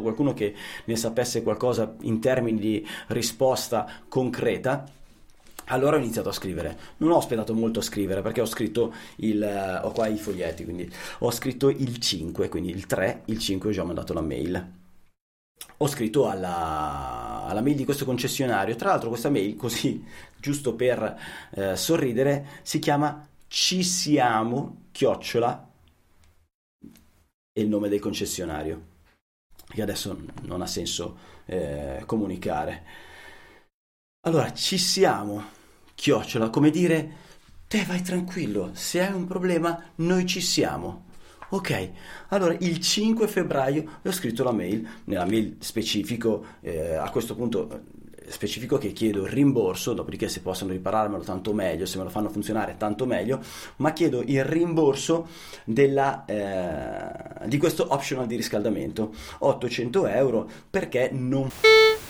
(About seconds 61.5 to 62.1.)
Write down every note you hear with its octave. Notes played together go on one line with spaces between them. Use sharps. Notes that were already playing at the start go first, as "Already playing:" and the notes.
A4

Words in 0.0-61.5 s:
qualcuno che ne sapesse qualcosa in termini di risposta concreta allora ho iniziato a scrivere. Non ho aspettato molto a scrivere perché ho scritto il. ho qua i foglietti, quindi ho scritto il 5, quindi il 3, il 5 ho già mandato la mail. Ho scritto alla, alla mail di questo concessionario. Tra l'altro, questa mail, così giusto per eh, sorridere, si chiama Ci siamo chiocciola e il nome del concessionario. Che adesso non ha senso eh, comunicare. Allora, ci siamo, chiocciola, come dire, te vai tranquillo, se hai un problema noi ci siamo. Ok, allora il 5 febbraio ho scritto la mail, nella mail specifico, eh, a questo punto eh, specifico che chiedo il rimborso, dopodiché se possono ripararmelo tanto meglio, se me lo fanno funzionare tanto meglio, ma chiedo il rimborso della, eh, di questo optional di riscaldamento, 800 euro perché non